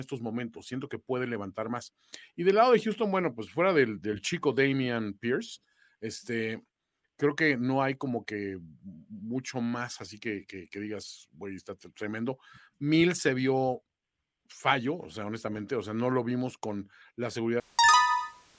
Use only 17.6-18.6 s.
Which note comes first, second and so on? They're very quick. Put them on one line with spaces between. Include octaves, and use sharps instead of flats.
A#5 A6 D#6 B5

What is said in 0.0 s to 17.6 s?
estos momentos, siento que puede levantar más. Y del lado de Houston, bueno, pues fuera del, del chico Damian Pierce, este, creo que no hay como que mucho más así que, que, que digas, güey, está tremendo. Mil se vio fallo, o sea, honestamente, o sea, no lo vimos con la seguridad